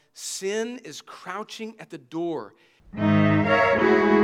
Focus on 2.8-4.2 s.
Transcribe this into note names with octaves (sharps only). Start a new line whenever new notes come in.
G#2 D#3 D#4 E5
A#4 C#5 E5 F5
G#3 A3 E4 F#4 G#4